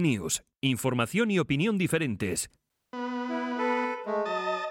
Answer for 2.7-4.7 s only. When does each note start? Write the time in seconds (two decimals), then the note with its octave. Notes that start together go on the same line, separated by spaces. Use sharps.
2.93 B3
3.29 E4
3.58 A4 B4
4.06 G#3 A3
4.26 F#3 D#5 A5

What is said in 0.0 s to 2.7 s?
News, información y opinión diferentes.